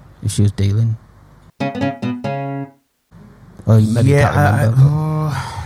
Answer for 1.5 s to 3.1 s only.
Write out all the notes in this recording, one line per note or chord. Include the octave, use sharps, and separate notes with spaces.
C#3 C#4
B3
C#3 C#4
B2 B3
C#3 C#4